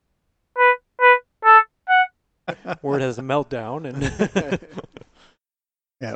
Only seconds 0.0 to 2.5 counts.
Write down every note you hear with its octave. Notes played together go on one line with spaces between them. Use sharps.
B4
B4
A4
F#5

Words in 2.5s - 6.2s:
Word has a meltdown, and Yeah,